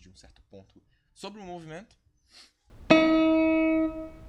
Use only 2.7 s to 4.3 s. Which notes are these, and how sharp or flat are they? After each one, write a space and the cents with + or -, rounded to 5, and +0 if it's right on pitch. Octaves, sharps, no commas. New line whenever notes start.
D#4 +45